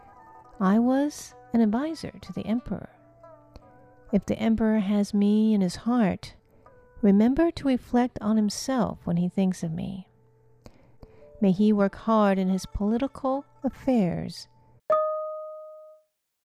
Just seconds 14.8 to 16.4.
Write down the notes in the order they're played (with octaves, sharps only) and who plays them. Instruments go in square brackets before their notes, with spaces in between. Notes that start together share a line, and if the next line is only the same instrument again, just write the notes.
[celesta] D#5 D#6